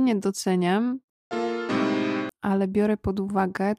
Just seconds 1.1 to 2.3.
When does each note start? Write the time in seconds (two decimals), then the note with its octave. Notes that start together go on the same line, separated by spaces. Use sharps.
1.31 A#3 F4 A4 F5
1.69 A2 C3 G3 G#3 C4 D#4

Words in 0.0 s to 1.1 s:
nie doceniam,